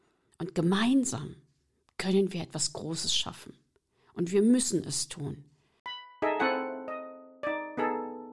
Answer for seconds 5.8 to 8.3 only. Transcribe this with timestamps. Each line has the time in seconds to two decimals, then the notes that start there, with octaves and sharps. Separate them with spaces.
5.86 B5
6.22 D#4 G#4 A4 D#5 E5
6.39 C4 E4 A4 F#5 G#5
6.88 D#5
7.43 D#4 D5
7.77 B3 D#4 G#4 A4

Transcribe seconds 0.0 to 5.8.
Und gemeinsam können wir etwas Großes schaffen. Und wir müssen es tun.